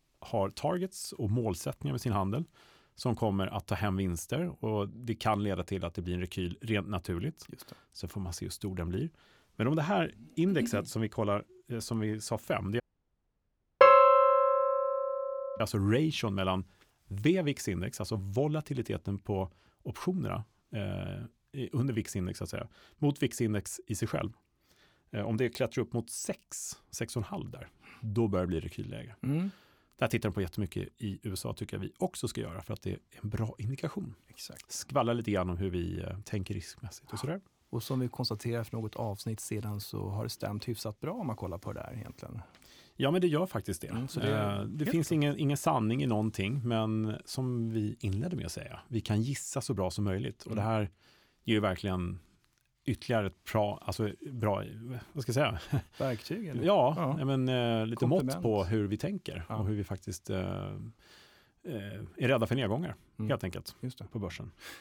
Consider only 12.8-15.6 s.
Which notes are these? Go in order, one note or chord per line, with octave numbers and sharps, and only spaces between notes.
C5 C#5 C6 E6